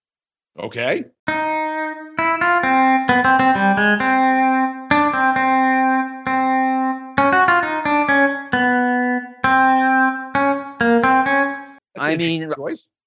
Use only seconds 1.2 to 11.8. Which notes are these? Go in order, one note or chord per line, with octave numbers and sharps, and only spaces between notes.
D#4
E4
F4
C4
B3
C4
C4
G3
G#3
C4
D4
C4
C4
C4
C#4
F#4
F4
D#4
D4
C#4
B3
C4
C#4
A#3
C4
C#4